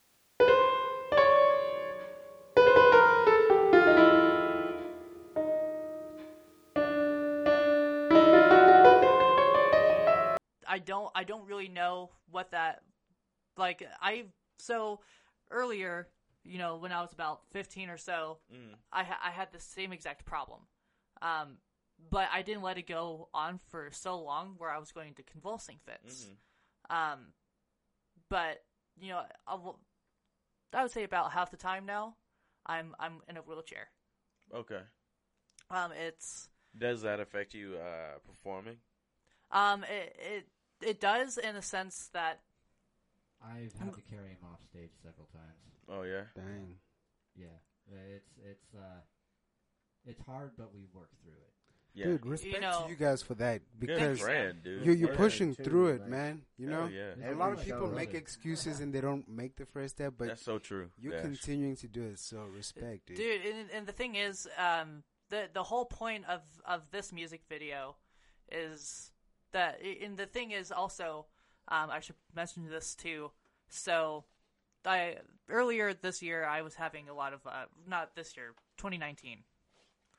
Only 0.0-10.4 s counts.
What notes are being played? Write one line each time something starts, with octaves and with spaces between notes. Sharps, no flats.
B4
C5
D5
C#5
B4
C5
B4
A#4
A4
G4
F4
D#4
E4
D#4
D4
D4
E4
D#4
F4
F#4
F#4
B4
C5
C5
C#5
D5
D#5
D#5
E5